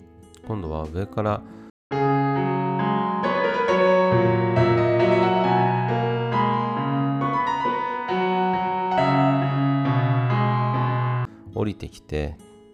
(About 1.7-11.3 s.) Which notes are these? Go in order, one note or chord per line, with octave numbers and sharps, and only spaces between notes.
C#3 G#4
F#3
G#3
B3 C#5
B4
A#4
B4
F#3 C#5
A#2
A#2 E5
D#5
F#3 E5
E5
F#5
B2 G#5
A#3
G#3 B5
C#3
B3 C#6
B5
A#5
B3 B5
F#3 F#5
F#3
F#5
C#3 E5
C#3
B2
G#3
B2